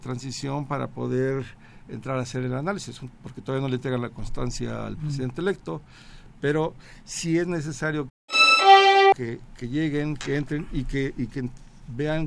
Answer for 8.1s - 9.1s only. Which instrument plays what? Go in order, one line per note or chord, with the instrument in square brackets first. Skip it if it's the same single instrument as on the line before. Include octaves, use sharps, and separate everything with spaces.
[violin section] E6
G4